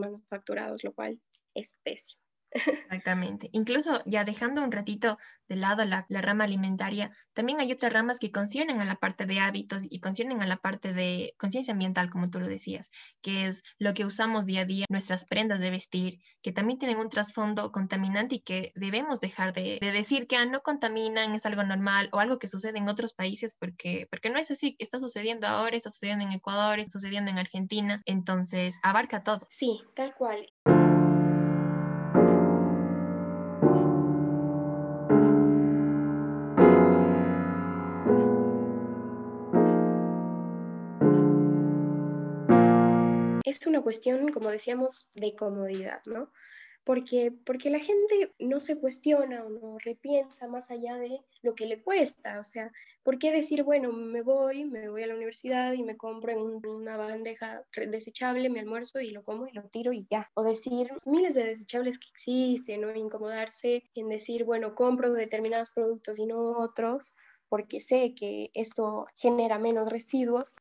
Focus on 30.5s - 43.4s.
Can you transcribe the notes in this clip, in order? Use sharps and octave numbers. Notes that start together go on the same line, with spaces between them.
D2 D3 F3
F#2 F3 A#3 D4 G#4
D#2 D3 F#3 D4 F4
D2 D3 G#3
F#2 F3 B3 F4 G#4
A#2 G#3 B3
F3 A#3 D#4 G#4
D3 F3 G#3
A#2 F3 A#3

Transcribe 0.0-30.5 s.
manufacturados, lo cual especie. Exactamente. Incluso ya dejando un ratito de lado la, rama alimentaria, también hay otras ramas que conciernen a la parte de hábitos y conciernen a la parte de conciencia ambiental, como tú lo decías, que es lo que usamos día a día, nuestras prendas de vestir, que también tienen un trasfondo contaminante y que debemos dejar de, decir que ah, no contaminan, es algo normal o algo que sucede en otros países, porque, porque no es así, está sucediendo ahora, está sucediendo en Ecuador, está sucediendo en Argentina, entonces abarca todo. Sí, tal cual.